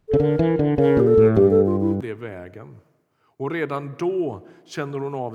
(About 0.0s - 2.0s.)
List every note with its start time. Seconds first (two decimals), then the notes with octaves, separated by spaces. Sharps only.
0.09 C#3 A4
0.20 D3 A#4
0.39 E3
0.59 D3
0.78 C#3 A#4
0.97 A#2 G4
1.07 A4
1.18 A2
1.36 G2 G4
1.51 A4
1.66 F4
1.81 E4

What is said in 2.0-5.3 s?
det vägen. Och redan då känner hon av